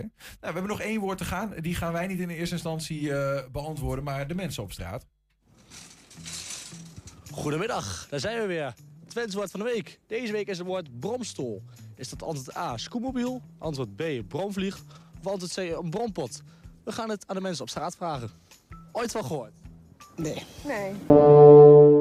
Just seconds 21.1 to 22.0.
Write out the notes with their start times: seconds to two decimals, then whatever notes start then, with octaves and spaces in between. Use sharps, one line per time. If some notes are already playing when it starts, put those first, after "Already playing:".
Already playing: D3